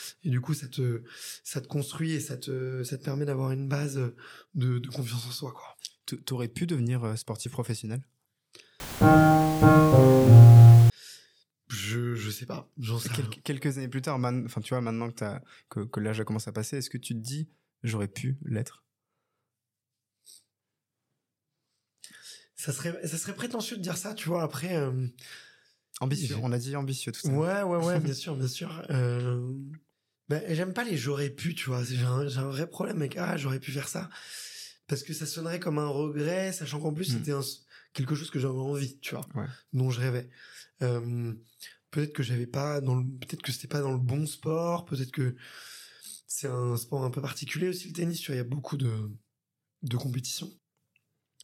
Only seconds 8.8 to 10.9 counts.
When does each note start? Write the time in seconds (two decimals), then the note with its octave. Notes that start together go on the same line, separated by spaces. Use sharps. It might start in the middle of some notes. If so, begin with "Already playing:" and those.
9.02 D#3
9.62 D#3
9.92 C3
10.23 A#2